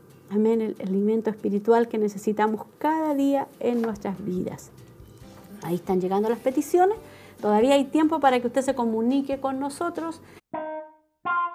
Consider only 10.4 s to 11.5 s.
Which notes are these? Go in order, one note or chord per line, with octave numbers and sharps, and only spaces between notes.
D#4
F4